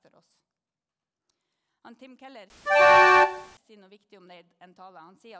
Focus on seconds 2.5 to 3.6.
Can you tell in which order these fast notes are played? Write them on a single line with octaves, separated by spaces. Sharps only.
D5 G5 A5 F#4